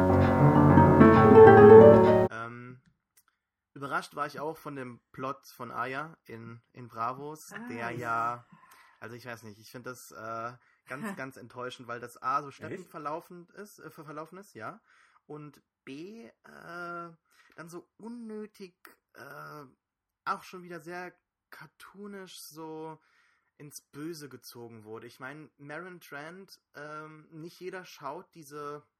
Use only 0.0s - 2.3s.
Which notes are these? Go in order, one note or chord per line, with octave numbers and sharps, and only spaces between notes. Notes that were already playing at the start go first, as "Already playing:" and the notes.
Already playing: F#2 C#4
F#1
F#1
D3
F#1 D4
F#2
D#4
F#2
A3 E4
A2
G#4
A3 A4
A2 G4
A3 G#4
A4
F#3 D5
F#3
D#5